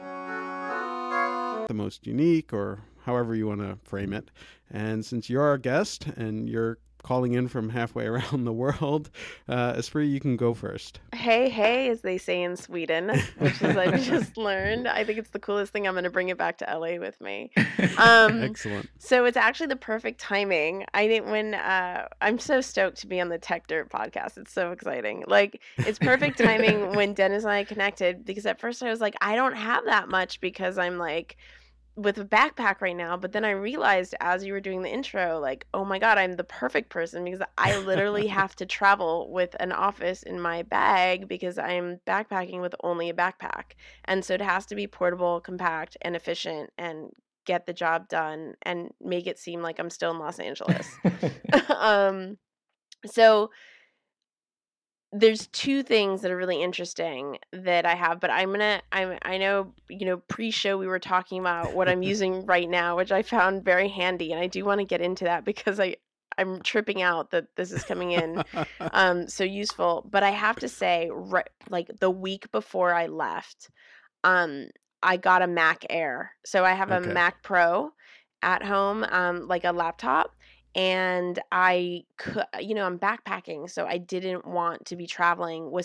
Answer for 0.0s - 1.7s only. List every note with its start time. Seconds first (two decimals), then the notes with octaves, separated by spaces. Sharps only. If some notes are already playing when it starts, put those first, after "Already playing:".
Already playing: F#3 C#4
0.27 F#4 A4
0.61 G#4
0.68 B3 F4 F#4 A4
1.11 C#5 F5
1.51 A3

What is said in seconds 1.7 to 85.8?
the most unique, or however you want to frame it. And since you're our guest and you're calling in from halfway around the world. Uh, Espree, you can go first. Hey, hey, as they say in Sweden, which is I just learned. I think it's the coolest thing. I'm going to bring it back to LA with me. Um, Excellent. So it's actually the perfect timing. I think when uh, I'm so stoked to be on the Tech Dirt podcast. It's so exciting. Like it's perfect timing when Dennis and I connected because at first I was like, I don't have that much because I'm like with a backpack right now, but then I realized as you were doing the intro, like, oh my God, I'm the perfect person because I literally have to travel with an office in my bag because I'm backpacking with only a backpack. And so it has to be portable, compact, and efficient and get the job done and make it seem like I'm still in Los Angeles. um, so there's two things that are really interesting that I have, but I'm gonna I'm I know you know pre-show we were talking about what I'm using right now, which I found very handy, and I do want to get into that because I I'm tripping out that this is coming in um so useful. But I have to say, right, like the week before I left, um I got a Mac Air. So I have Okay. a Mac Pro at home, um, like a laptop. And I could, you know, I'm backpacking, so I didn't want to be traveling with